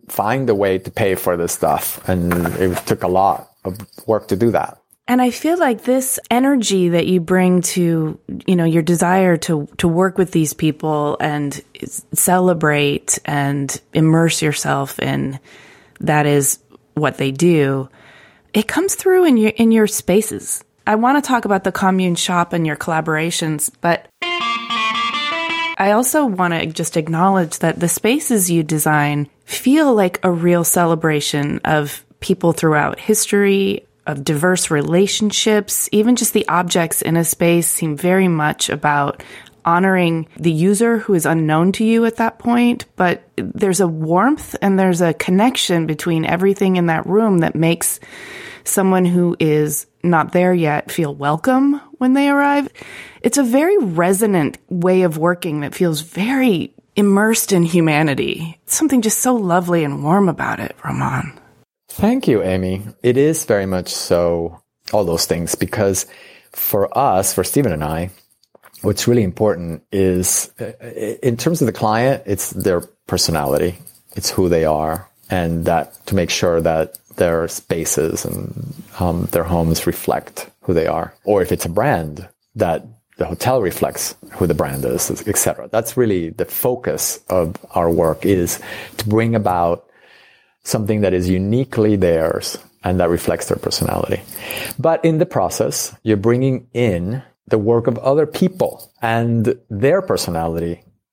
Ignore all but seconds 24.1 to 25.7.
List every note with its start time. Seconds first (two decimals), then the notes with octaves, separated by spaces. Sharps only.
24.22 F4
24.41 A#3
24.70 A#3
24.76 A3
24.94 A#3
25.14 D4
25.32 E4
25.50 E4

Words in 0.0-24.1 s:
find a way to pay for this stuff. And it took a lot of work to do that. And I feel like this energy that you bring to, you know, your desire to, to work with these people and celebrate and immerse yourself in that is what they do. It comes through in your, in your spaces. I want to talk about the commune shop and your collaborations, but